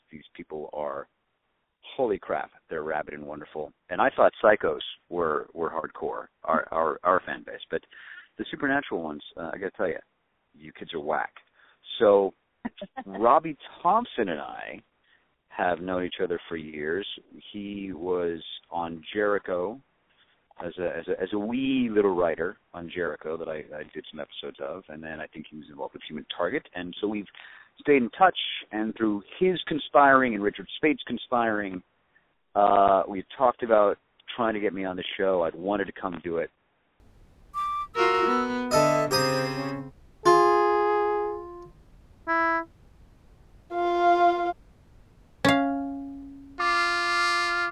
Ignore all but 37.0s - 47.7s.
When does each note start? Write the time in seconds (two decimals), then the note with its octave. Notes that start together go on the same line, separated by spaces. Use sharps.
37.55 D6
37.95 F4 F#4 A#4 E6
38.26 B3
38.71 D3 A4 D#5 E5
39.11 C#3 C4 G4 C5 A#5 D#6
39.55 C#4
40.26 F4 G#4
42.28 E4
43.74 F4 F5
45.45 C#4 F5
46.60 F4 D6 F6 C7